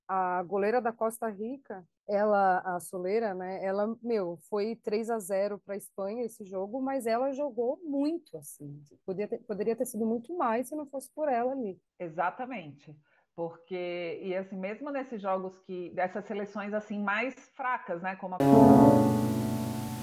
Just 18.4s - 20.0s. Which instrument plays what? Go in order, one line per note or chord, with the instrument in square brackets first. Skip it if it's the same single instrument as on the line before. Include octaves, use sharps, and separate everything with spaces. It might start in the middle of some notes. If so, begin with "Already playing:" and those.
Already playing: [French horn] C#3 [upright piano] C#4
[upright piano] A3
B3
C#4
D4